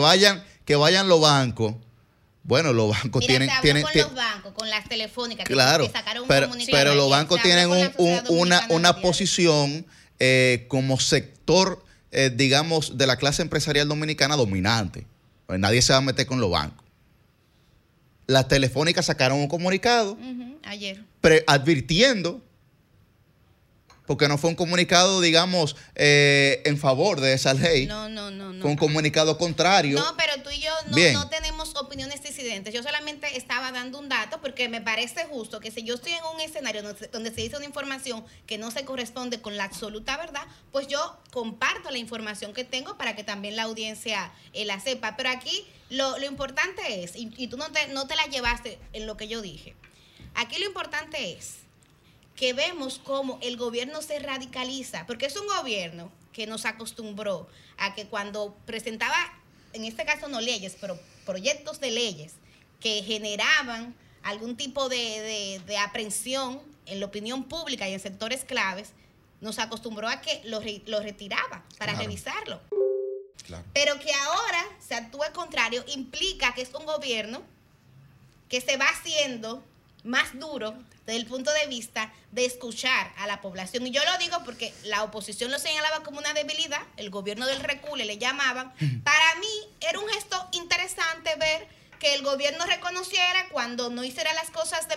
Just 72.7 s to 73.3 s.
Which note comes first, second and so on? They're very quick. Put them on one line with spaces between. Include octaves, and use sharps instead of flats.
G#4 G4 C5